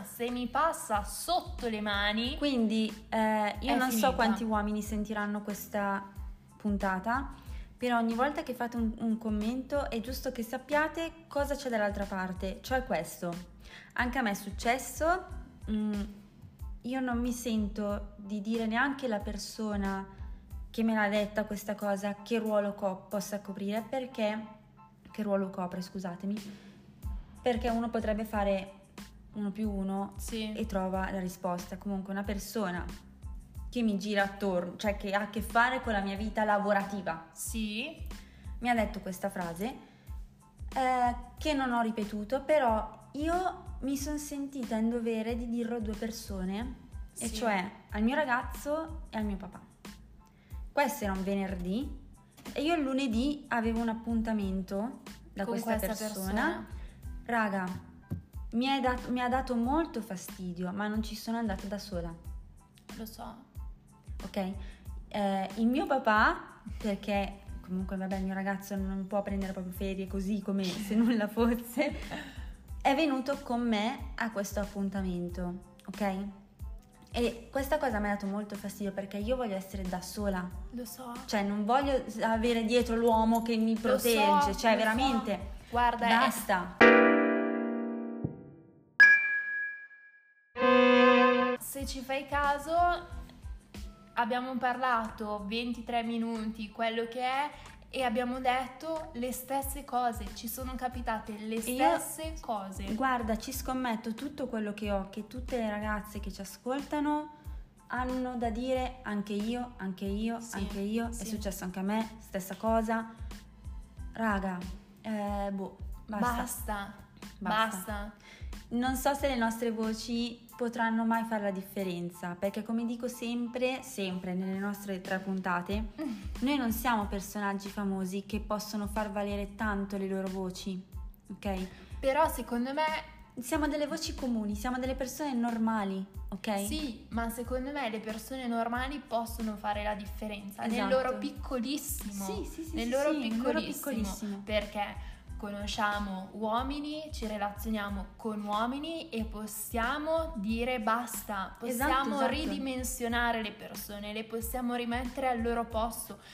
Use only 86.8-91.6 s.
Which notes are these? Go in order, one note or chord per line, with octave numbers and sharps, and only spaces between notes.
A#3 D4 E4 G4 A#4 B4
G#6 D7
B3 C5